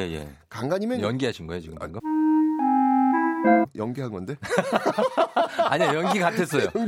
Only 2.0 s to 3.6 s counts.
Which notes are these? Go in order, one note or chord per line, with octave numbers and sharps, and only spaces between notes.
D#4
C4 G#5
E4
A3 E4 C5 F5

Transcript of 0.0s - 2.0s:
예, 예. 강간이면 연기하신 거예요 지금 방금?